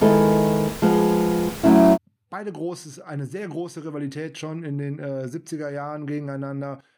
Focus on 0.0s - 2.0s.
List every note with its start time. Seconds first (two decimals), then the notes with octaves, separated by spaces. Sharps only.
0.01 D#3 G#3 B3 E4 A4
0.82 F3 G#3 B3
1.63 F#3 A3 C#4 E4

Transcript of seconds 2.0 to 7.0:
beide großes, eine sehr große Rivalität schon in den äh, 70er Jahren gegeneinander.